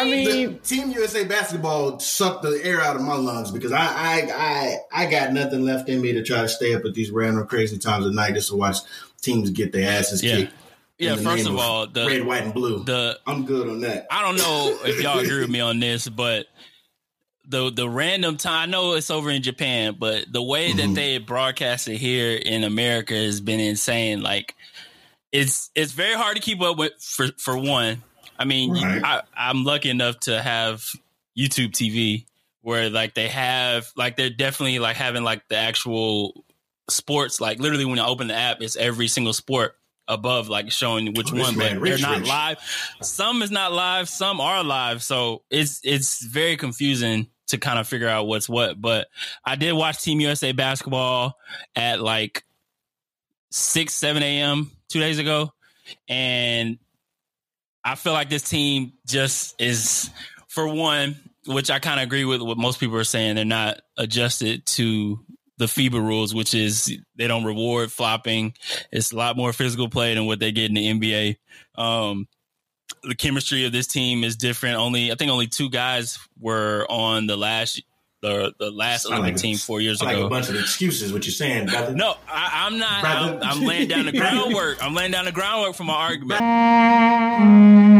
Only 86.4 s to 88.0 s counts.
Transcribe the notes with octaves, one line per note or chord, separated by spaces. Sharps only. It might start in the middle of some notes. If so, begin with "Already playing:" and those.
Already playing: A#3
G#3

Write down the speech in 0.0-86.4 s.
I mean, The Team USA basketball sucked the air out of my lungs because I, I I I got nothing left in me to try to stay up at these random crazy times of night just to watch teams get their asses Yeah. kicked. in yeah. First name of all, the red, white, and blue. the I'm good on that. I don't know if y'all agree with me on this, but the the random time I know it's over in Japan, but the way Mhm. that they broadcast it here in America has been insane. Like it's it's very hard to keep up with for for one. I mean, Right. I, I'm lucky enough to have YouTube TV where like they have like they're definitely like having like the actual sports like literally when you open the app it's every single sport above like showing which Oh, one but they're not rich. live some is not live some are live so it's it's very confusing to kind of figure out what's what but i did watch team usa basketball at like 6 7 a.m two days ago and i feel like this team just is for one which i kind of agree with what most people are saying they're not adjusted to the FIBA rules, which is they don't reward flopping. It's a lot more physical play than what they get in the NBA. Um, the chemistry of this team is different. Only I think only two guys were on the last the the last Olympic like team four years ago. Like a bunch of excuses, what you're saying, brother. No, I, I'm not. Brother. I'm, I'm laying down the groundwork. I'm laying down the groundwork for my argument.